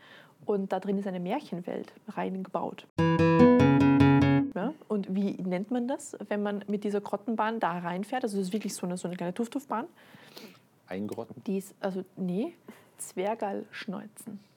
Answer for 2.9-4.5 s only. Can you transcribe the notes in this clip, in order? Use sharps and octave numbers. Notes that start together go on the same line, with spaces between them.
E3
E3
B3
C#3
C#3
C#3
C#3